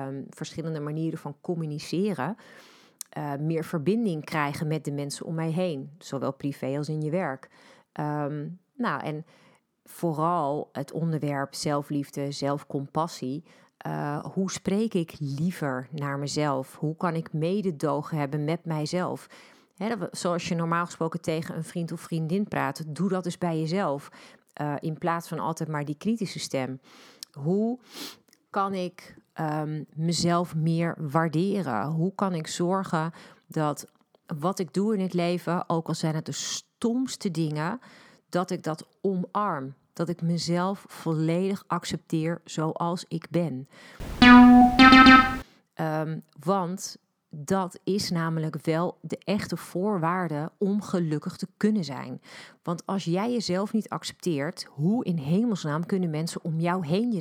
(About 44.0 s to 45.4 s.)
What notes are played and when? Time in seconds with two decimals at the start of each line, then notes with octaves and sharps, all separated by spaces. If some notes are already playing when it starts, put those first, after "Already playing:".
44.22 B3
44.79 C4
44.92 C4
45.06 C4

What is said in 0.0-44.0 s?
verschillende manieren van communiceren uh, meer verbinding krijgen met de mensen om mij heen, zowel privé als in je werk. Um, nou, en vooral het onderwerp zelfliefde, zelfcompassie. Uh, hoe spreek ik liever naar mezelf? Hoe kan ik mededogen hebben met mijzelf? Zoals je normaal gesproken tegen een vriend of vriendin praat, doe dat dus bij jezelf. Uh, in plaats van altijd maar die kritische stem. Hoe kan ik um, mezelf meer waarderen? Hoe kan ik zorgen dat wat ik doe in het leven, ook al zijn het de stomste dingen, dat ik dat omarm. Dat ik mezelf volledig accepteer zoals ik ben.